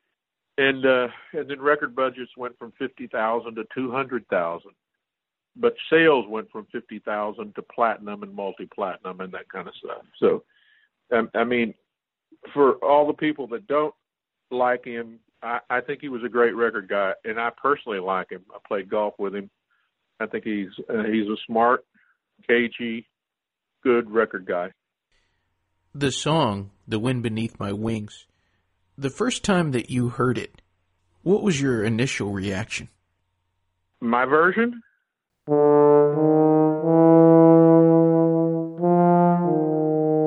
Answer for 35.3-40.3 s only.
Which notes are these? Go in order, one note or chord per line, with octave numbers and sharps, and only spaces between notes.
D3
D#3
E3
F3
D#3